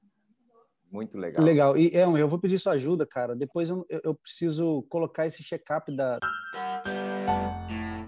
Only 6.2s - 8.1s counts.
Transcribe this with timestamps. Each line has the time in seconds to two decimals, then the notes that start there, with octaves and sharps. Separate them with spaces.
6.22 E6 F6 G6
6.54 A#4 F#5
6.85 G3 B3 G6
7.27 F1 F#5 A5
7.70 A2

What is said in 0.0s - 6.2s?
Muito legal. Legal. E eu vou pedir sua ajuda, cara. Depois eu, eu preciso colocar esse check-up da,